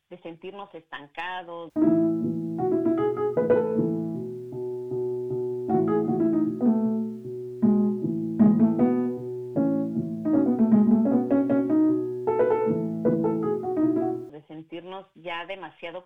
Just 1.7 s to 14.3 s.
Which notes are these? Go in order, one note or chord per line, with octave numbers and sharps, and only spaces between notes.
D#4
A2 E3 E4
A2 E3
B2 F#4
E4
E4
B2 G#4
G#4
A2 E3 B4
B4
A4
A2 E3
B2
B2
B2
B2
A2 F#4
E3
G#4
A2 E3 F#4
E4
D#4
B2
B3
A3
B2
B2
B2 G#3
A2 E3
A2 G#3
E3
A3
B2 B3
B2
A2 E3 C#4
A2 E3
D#4
B2 C#4
B3
A3
B2 G#3
G#3
A3
C#4
B2 B3
C#4
B2 C#4
D#4
B2
B2 A4
B4
A4
A2 E3
A2 E3 B4
A4
B2 G#4
F#4
D#4
B2 E4
E4
F#4